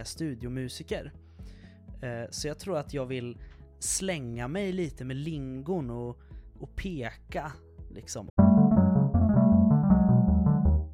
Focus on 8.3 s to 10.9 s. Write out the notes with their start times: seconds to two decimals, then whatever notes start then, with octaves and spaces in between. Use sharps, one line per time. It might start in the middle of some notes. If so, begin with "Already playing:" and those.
8.38 F#2 G3 A3
8.57 D3
8.71 A3
8.76 F#2 F#3 G#3
8.95 C#3
9.14 F2 A#3
9.21 A3
9.29 G#3
9.34 C3 G3 A3
9.52 F2
9.71 D3
9.83 G3
9.90 C2 F#3 G#3
10.09 B2
10.28 D#2
10.46 D3
10.65 D#2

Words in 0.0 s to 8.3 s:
studiomusiker. Uh, så jag tror att jag vill slänga mig lite med lingon och, och peka liksom.